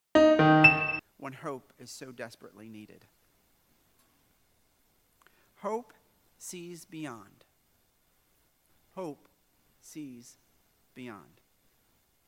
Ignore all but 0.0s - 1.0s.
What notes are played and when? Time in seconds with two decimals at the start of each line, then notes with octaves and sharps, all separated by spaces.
0.15 D#4
0.39 D#3
0.64 E7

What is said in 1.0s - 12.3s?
when hope is so desperately needed. Hope sees beyond. Hope sees beyond.